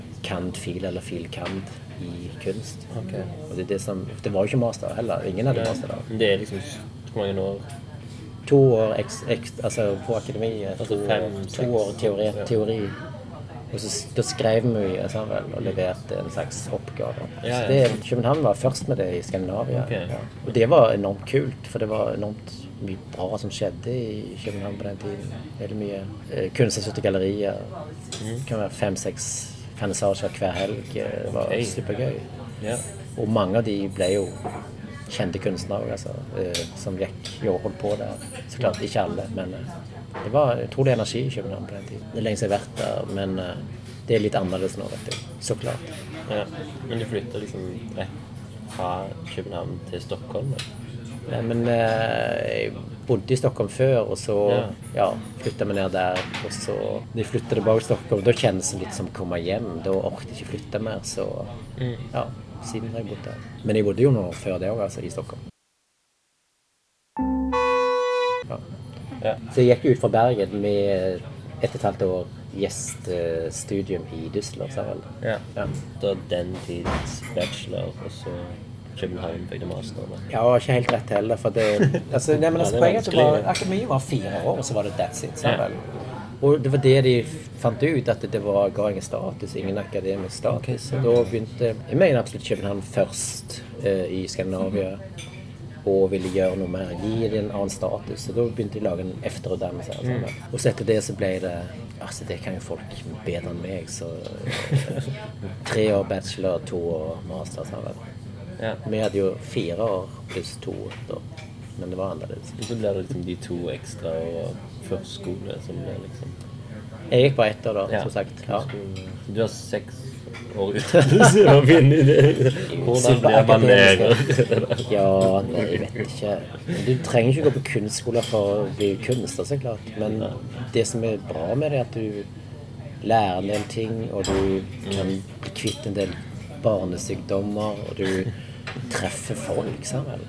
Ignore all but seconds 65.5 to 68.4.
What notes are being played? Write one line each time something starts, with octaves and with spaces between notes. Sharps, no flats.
C2 C4 A5
B4 A5 C#6